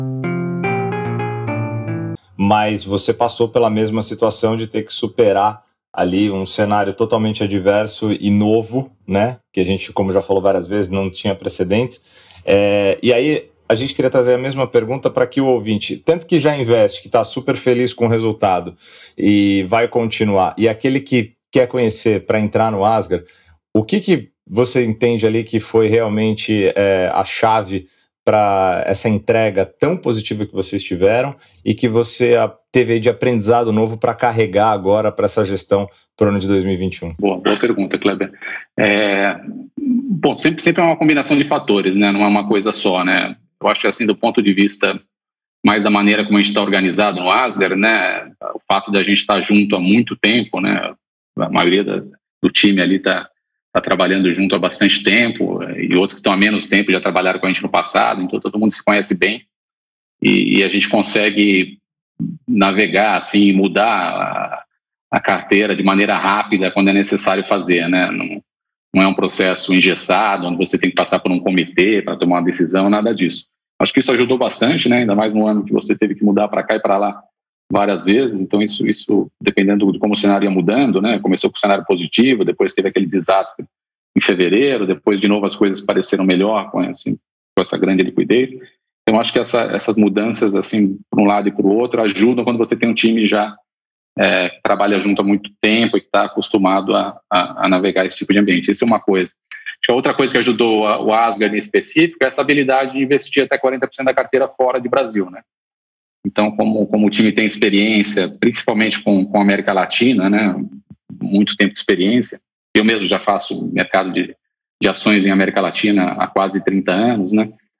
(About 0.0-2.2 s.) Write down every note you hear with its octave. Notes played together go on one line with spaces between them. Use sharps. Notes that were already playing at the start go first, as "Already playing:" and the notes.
Already playing: C3
F3
A#2 G4
G#4
A#2
G#4
A2 D4
E3